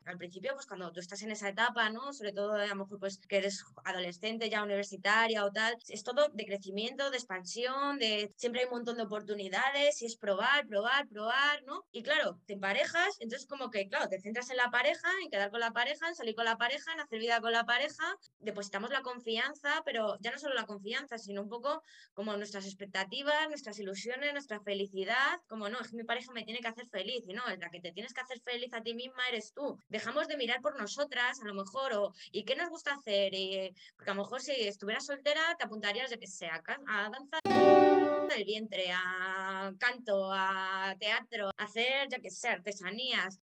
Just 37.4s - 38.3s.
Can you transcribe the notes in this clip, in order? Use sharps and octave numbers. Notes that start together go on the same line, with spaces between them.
D4 F#4 G4